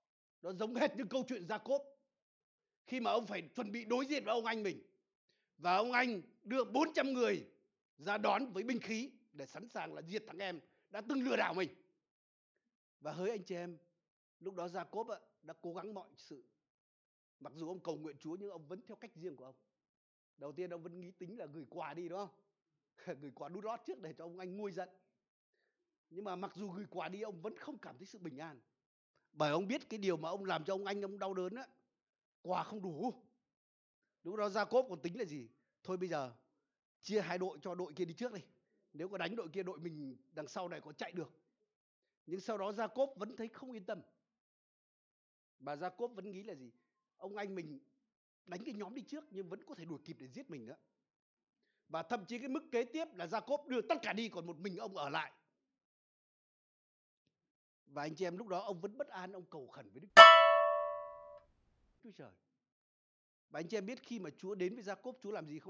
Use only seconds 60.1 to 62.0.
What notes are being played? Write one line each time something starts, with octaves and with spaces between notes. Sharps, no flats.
D5 E5 B5 C#6